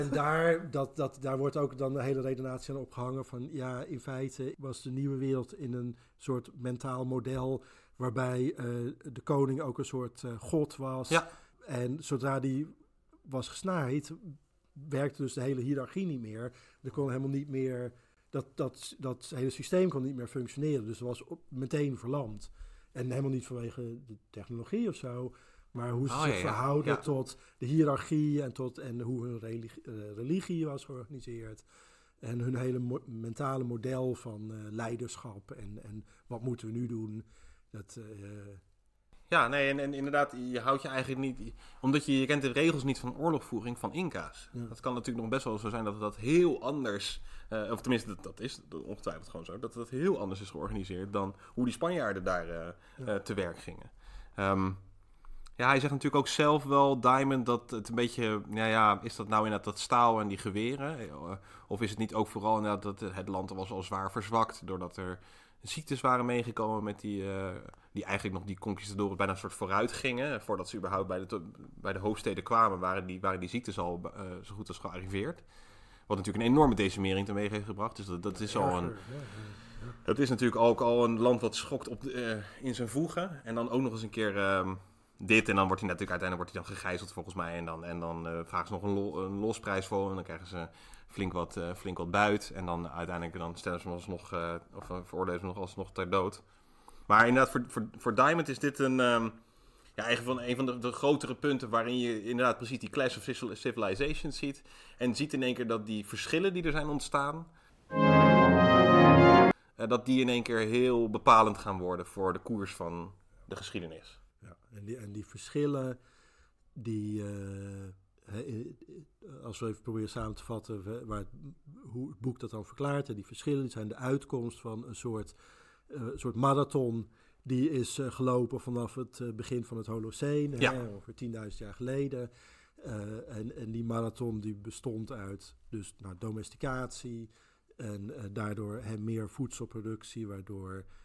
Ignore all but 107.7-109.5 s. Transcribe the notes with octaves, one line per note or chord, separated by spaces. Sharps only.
F2 D#3 G#3 C#4 C5
F2 C3 F#3
A#2 F#3 C4 D#5
F2 D#3 A#3 C#4 F4
C3 F#3 A#3 C#4 F4 F5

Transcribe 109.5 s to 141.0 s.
dat die in één keer heel bepalend gaan worden voor de koers van de geschiedenis. Ja, en, die, en die verschillen, die, eh, hè, eh, als we even proberen samen te vatten waar het, hoe het boek dat dan verklaart, en die verschillen die zijn de uitkomst van een soort, eh, soort marathon die is eh, gelopen vanaf het eh, begin van het Holocene, Ja. hè, ongeveer 10.000 jaar geleden. Eh, en, en die marathon die bestond uit dus, nou, domesticatie en eh, daardoor hè, meer voedselproductie, waardoor